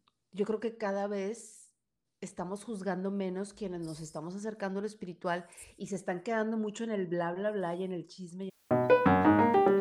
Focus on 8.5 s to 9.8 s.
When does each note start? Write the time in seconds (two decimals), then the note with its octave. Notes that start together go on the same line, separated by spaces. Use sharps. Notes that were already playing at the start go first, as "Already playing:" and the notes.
8.71 B2
8.90 B4
9.06 F#2
9.25 G#2
9.39 A#3
9.54 G4
9.66 G3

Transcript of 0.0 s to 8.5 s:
Yo creo que cada vez estamos juzgando menos quienes nos estamos acercando a lo espiritual y se están quedando mucho en el bla, bla, bla y en el chisme y